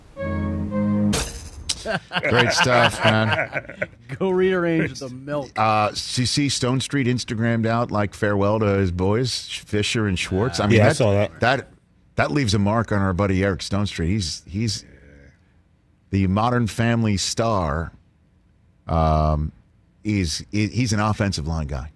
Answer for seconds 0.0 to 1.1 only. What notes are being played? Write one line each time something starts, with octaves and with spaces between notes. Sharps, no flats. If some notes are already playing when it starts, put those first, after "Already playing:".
F2 D#3 G#3 C#5
G#2 D#3 G#3 C5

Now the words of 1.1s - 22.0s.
Great stuff, man. Go rearrange the milk. Uh, so you see Stonestreet Instagrammed out like farewell to his boys, Fisher and Schwartz. I mean, Yeah, I that, saw that. That that leaves a mark on our buddy Eric Stonestreet. He's he's the Modern Family star. Um, he's he's an offensive line guy.